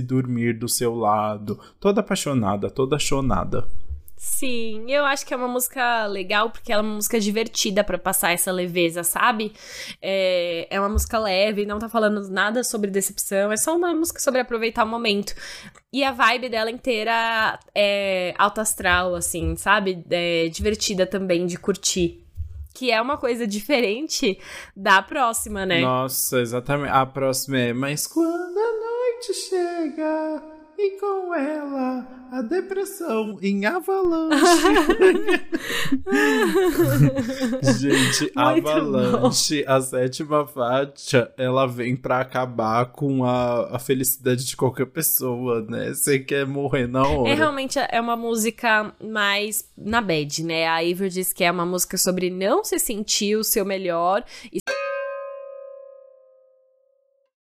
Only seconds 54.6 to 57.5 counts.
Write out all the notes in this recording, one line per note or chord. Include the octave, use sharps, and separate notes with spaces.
C5 C#5 D#5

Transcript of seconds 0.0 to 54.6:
dormir do seu lado. Toda apaixonada, toda chonada. Sim, eu acho que é uma música legal porque ela é uma música divertida para passar essa leveza, sabe? É, é uma música leve, não tá falando nada sobre decepção, é só uma música sobre aproveitar o momento. E a vibe dela inteira é alto astral, assim, sabe? É divertida também de curtir que é uma coisa diferente da próxima, né? Nossa, exatamente. A próxima é Mas quando a noite chega e com ela a depressão em avalanche. Gente, Muito avalanche, bom. a sétima faixa, ela vem para acabar com a, a felicidade de qualquer pessoa, né? Você quer morrer na hora. É realmente é uma música mais na bad, né? A Ivor diz que é uma música sobre não se sentir o seu melhor e